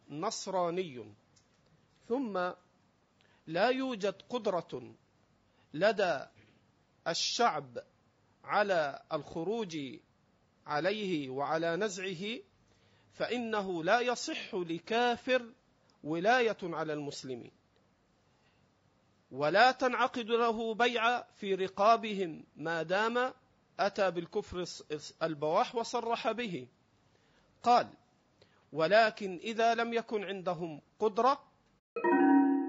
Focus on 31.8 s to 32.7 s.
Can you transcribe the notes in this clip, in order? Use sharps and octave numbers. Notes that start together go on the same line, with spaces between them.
A#4
F4
C#4
D#4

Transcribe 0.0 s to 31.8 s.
نصراني ثم لا يوجد قدرة لدى الشعب على الخروج عليه وعلى نزعه فإنه لا يصح لكافر ولاية على المسلمين. ولا تنعقد له بيعة في رقابهم ما دام أتى بالكفر البواح وصرح به. قال ولكن إذا لم يكن عندهم قدرة